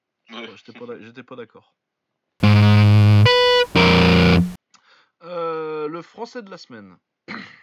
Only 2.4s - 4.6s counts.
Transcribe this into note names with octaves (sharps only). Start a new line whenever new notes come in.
G#2
B4
F2 A#4